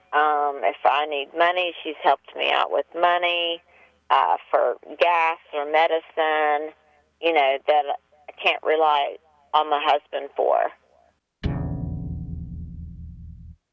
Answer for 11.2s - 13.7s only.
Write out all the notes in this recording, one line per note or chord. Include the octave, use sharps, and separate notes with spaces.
D#1 A#1 E2 C#3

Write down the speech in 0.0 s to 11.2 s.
Um, if I need money, she's helped me out with money uh, for gas or medicine. You know that I can't rely on my husband for.